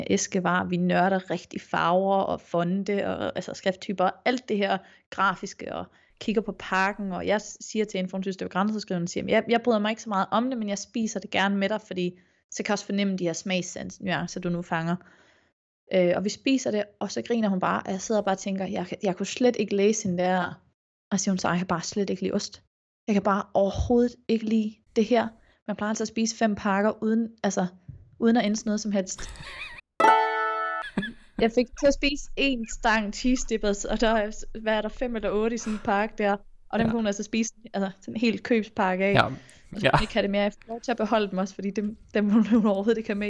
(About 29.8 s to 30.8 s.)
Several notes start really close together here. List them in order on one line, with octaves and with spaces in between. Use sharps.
E5 A4 F#5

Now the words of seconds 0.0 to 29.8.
her æskevar. Vi nørder rigtig farver og fonde, og altså skrifttyper, og alt det her grafiske, og kigger på pakken, og jeg siger til en, for hun synes, det var grænseskrivende, siger, jeg, jeg bryder mig ikke så meget om det, men jeg spiser det gerne med dig, fordi så kan jeg også fornemme de her smagsnuancer, du nu fanger. Øh, og vi spiser det, og så griner hun bare, og jeg sidder og bare tænker, jeg, jeg kunne slet ikke læse hende der, og siger hun så, jeg kan bare slet ikke lide ost. Jeg kan bare overhovedet ikke lide det her. Man plejer altså at spise fem pakker, uden, altså, uden at ende noget som helst.